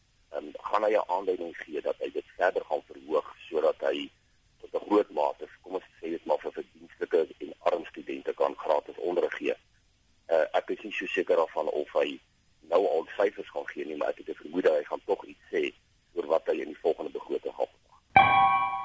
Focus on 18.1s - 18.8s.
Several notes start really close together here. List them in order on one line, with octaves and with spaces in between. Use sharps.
G5 C#6 B5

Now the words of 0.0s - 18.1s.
um, gaan hy 'n aanleiding gee dat hy dit verder gaan verhoog sodat hy tot 'n groot mate, kom ons sê dit maar vir verdienstelike en arm studente kan gratis onderrig gee. Uh, ek is nie so seker of van of hy nou al syfers gaan gee nie, maar ek het 'n vermoede hy gaan tog iets sê oor wat hy in die volgende begroting gaan